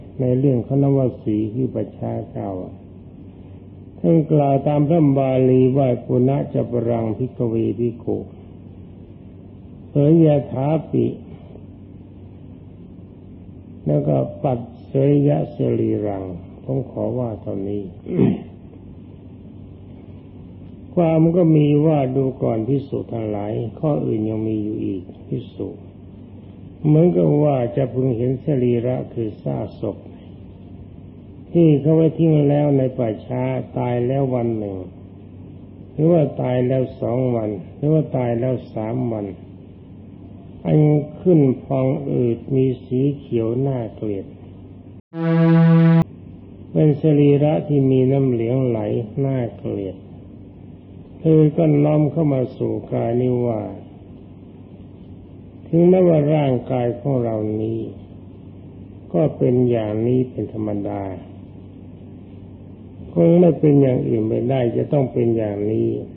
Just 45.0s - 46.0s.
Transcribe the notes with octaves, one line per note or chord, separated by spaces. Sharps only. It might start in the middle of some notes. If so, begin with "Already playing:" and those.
E3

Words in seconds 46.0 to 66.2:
เป็นสรีระที่มีน้ำเหลืองไหลหน้าเกลียดเธอก็น้อมเข้ามาสู่กายนิว่าถึงแม้ว่าร่างกายของเรานี้ก็เป็นอย่างนี้เป็นธรรมดาคงไม่เป็นอย่างอื่นไปได้ จะต้องเป็นอย่างนี้